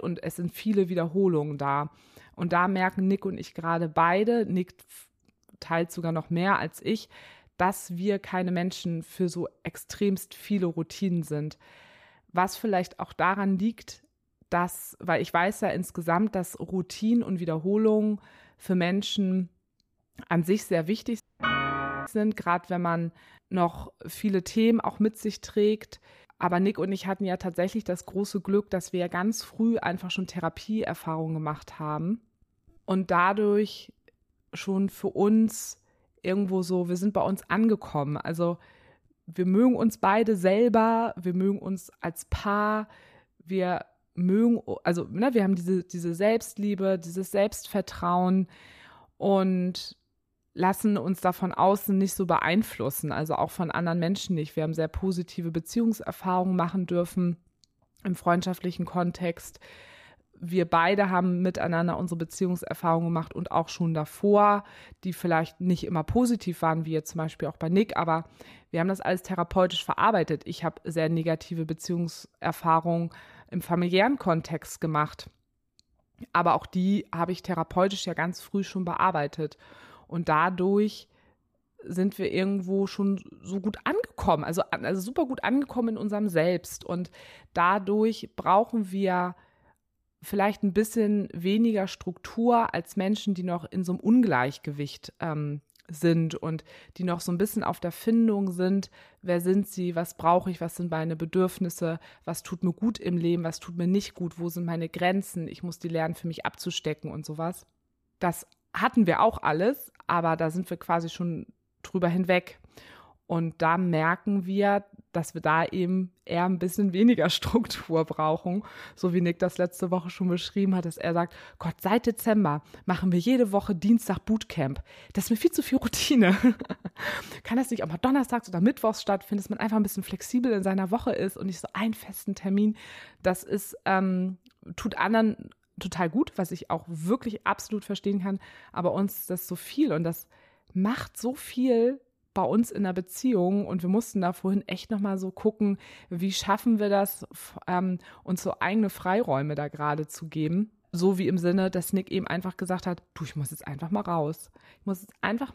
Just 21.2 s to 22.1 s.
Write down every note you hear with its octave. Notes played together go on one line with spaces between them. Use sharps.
D#2 C#3 D#5 C#6 F#6